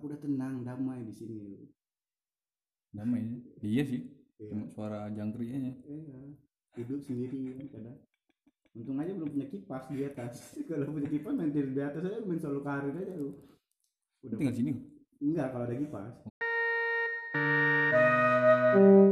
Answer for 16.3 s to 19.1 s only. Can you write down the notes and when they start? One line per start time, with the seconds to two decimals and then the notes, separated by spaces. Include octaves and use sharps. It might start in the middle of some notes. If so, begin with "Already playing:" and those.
16.41 A#4
17.34 D3 A#4
17.92 B2 D#5
18.74 G3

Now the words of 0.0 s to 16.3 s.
udah tenang, damai di sini. damai iya sih Iya. cuma suara jangkriknya Iya. Hidup sendiri kadang. Untung aja belum punya kipas di atas. kalau punya kipas main di atas aja main solo karir aja lu. Udah tinggal sini enggak kalau ada kipas. oh,